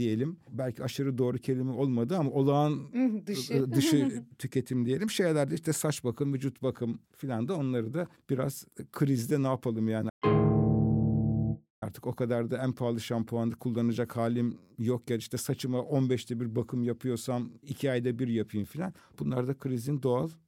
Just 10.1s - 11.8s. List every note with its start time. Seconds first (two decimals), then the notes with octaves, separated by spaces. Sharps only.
10.23 D2 A2 D#3 G#4 C6